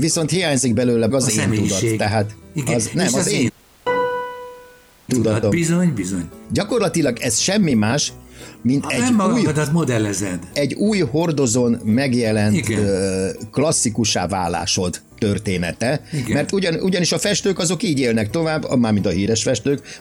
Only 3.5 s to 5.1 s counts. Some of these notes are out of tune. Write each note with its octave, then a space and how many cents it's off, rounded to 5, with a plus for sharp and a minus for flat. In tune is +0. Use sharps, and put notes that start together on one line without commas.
B4 +0 B5 +0